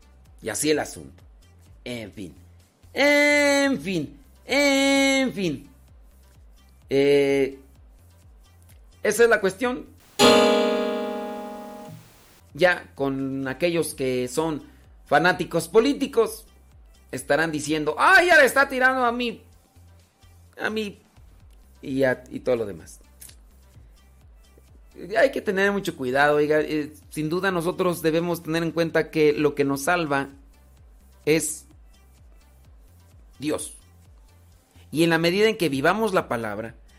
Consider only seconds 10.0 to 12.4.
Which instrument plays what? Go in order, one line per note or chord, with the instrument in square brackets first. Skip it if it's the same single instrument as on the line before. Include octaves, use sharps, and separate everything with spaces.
[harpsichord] G#3 A#3 B3 C#4 D4 G#4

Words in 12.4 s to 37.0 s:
Ya con aquellos que son fanáticos políticos estarán diciendo, ¡ay, ya le está tirando a mí! A mí. Y, y todo lo demás. Hay que tener mucho cuidado. Eh, sin duda nosotros debemos tener en cuenta que lo que nos salva es Dios. Y en la medida en que vivamos la palabra,